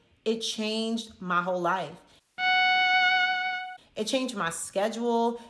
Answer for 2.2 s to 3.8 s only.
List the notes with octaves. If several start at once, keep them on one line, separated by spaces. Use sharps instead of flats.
F#5